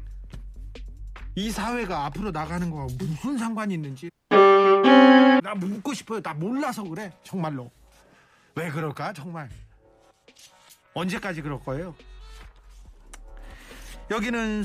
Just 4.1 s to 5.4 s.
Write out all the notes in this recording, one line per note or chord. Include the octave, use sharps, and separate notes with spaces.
G3
C4 C#4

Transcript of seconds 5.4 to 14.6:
나 묻고 싶어요. 나 몰라서 그래. 정말로. 왜 그럴까? 정말. 언제까지 그럴 거예요? 여기는